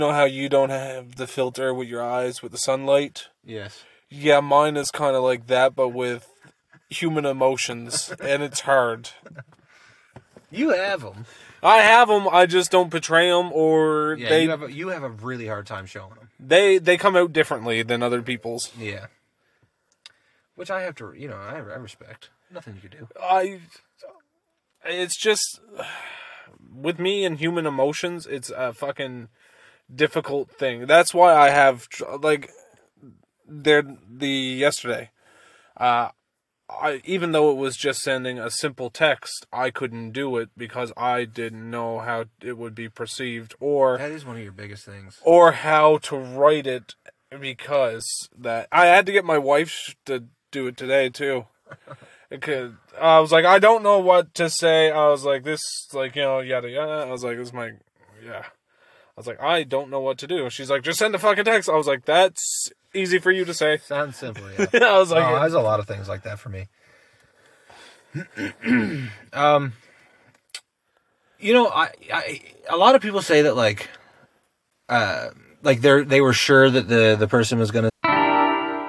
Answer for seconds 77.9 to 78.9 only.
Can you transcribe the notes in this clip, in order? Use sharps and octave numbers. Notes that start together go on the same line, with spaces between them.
D4 E4 G4 A#4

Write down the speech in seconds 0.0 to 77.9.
know how you don't have the filter with your eyes with the sunlight. Yes. Yeah, mine is kind of like that, but with human emotions, and it's hard. You have them. I have them, I just don't portray them, or Yeah, they you have a, you have a really hard time showing them. they they come out differently than other people's. Yeah. Which I have to, you know, I, I respect. Nothing you can do. I it's just with me and human emotions, it's a fucking difficult thing. That's why I have tr- like there the yesterday. Uh I even though it was just sending a simple text, I couldn't do it because I didn't know how it would be perceived or That is one of your biggest things. or how to write it because that I had to get my wife to do it today too. I was like, I don't know what to say. I was like, this, like, you know, yada yada. I was like, this is my, yeah. I was like, I don't know what to do. She's like, just send a fucking text. I was like, that's easy for you to say. Sounds simple, yeah. I was like, oh, there's a lot of things like that for me. um, you know, I, I, a lot of people say that like, uh, like they're they were sure that the the person was gonna